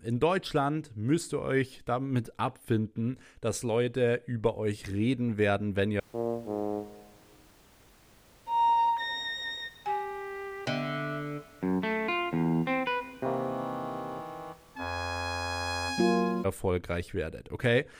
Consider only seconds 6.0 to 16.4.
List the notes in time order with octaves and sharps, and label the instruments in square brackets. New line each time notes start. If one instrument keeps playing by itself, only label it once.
[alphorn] A#2
G#2
[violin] A#5
A#6
[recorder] G4 [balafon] G#5
[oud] D3 [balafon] B3 D#5 [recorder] E5
[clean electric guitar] F#2
A3
F4
E2
C4
B4
[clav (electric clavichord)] C3 A#3 [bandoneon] D#3 E3
[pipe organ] F2 [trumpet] G#5
[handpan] F#3 A#3 F4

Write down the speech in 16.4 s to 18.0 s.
erfolgreich werdet. Okay?